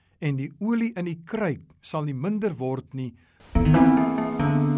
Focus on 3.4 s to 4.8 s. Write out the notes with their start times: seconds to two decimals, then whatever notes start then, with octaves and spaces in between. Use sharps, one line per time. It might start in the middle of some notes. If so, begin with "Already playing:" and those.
3.55 E3 B3
3.65 D#3
3.74 E3 C4
3.97 A#3
4.18 A#3
4.39 D3 B3